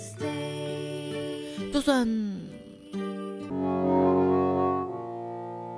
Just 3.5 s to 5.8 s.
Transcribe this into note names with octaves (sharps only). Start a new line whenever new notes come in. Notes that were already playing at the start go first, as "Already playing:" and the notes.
Already playing: F#2 C#3 F#3
C#4
D#4
F4
F4
F#4
F#4
A#2 F3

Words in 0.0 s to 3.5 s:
就算